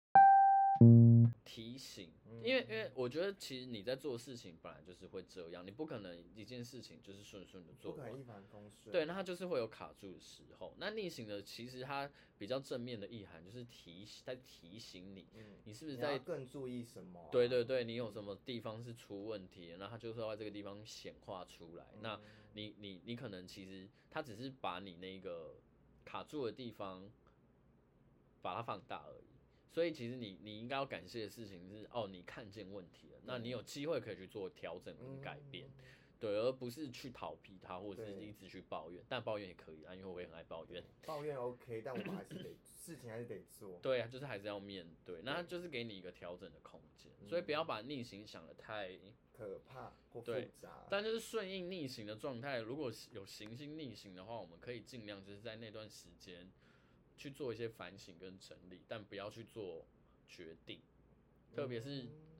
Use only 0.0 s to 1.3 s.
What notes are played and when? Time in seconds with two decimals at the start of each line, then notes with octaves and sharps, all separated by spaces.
0.15 G5
0.81 A#2